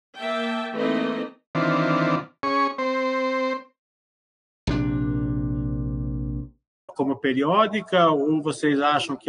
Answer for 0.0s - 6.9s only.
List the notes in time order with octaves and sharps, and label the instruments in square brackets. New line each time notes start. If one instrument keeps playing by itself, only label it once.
[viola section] A#3 E5 G5 A5
E3 A3 A#3 C4 D#4 D#5
[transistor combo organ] D#3 E3 C4 D4 F4
C#4 G#4 C#6
C4 C5
[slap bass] A#1 C3 D4